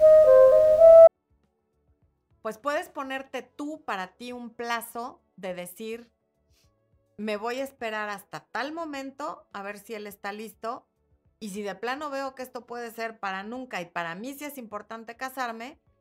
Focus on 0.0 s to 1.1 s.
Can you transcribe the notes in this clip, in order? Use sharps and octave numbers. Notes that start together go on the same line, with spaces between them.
D#5
C5
D#5
E5